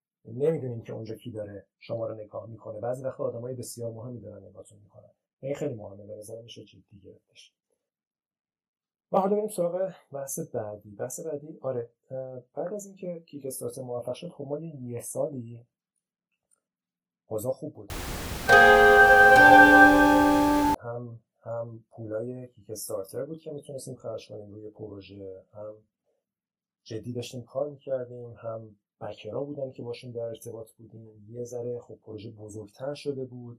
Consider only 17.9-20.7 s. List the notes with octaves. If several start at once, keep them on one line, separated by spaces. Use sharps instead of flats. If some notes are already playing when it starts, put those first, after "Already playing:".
A#3 G#4 C5 G5
D4 G4 G#5